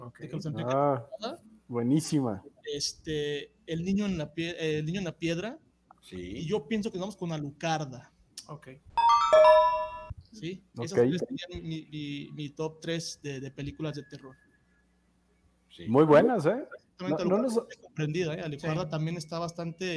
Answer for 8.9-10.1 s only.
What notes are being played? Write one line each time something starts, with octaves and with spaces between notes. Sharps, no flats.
A#5
D6
E6
D#5
B5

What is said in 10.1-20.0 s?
Sí, esos okay. serían mi, mi, mi, top 3 de, de, películas de terror. Sí. Muy buenas, ¿eh? No, no nos... incomprendida, ¿eh? Alucarda sí. también está bastante